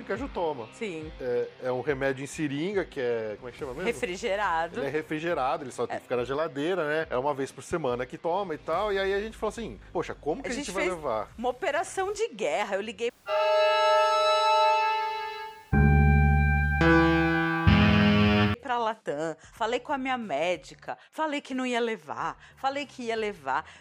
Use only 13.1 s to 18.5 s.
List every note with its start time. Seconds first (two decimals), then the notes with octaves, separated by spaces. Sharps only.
13.28 G#4 A4 D#5 A5 E6
15.73 D2 G#3 G5
16.81 E3
17.67 E2 G#2 G#3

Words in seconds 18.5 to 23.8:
pra Latam, falei com a minha médica, falei que não ia levar, falei que ia levar.